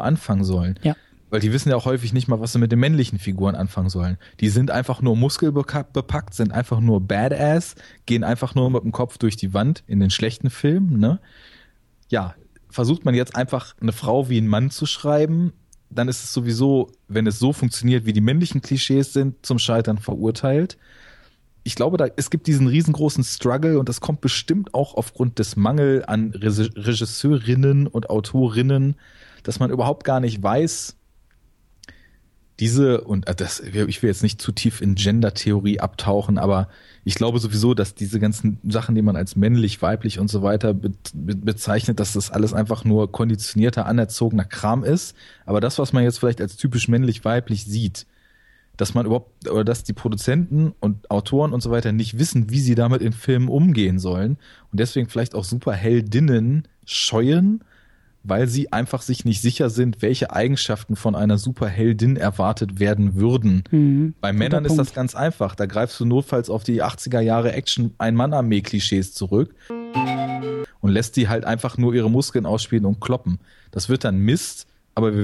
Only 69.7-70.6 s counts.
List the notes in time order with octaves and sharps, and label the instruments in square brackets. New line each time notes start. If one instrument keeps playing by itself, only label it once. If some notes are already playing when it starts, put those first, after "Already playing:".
Already playing: [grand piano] A#3
[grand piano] C3 [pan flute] A5
[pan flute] F#5
F5
F#5
A4